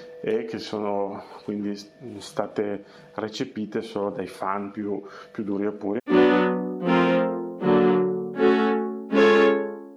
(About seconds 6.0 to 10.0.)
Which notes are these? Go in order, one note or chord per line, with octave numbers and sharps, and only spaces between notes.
F#3 B3 D4
F3 A3 C4 F4 A#4
D3 F#3 A#3 D4
A3 C#4 F#4 A4
G#3 C#4 F4 A4 C#5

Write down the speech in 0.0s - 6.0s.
e che sono quindi state recepite solo dai fan più, più duri e puri.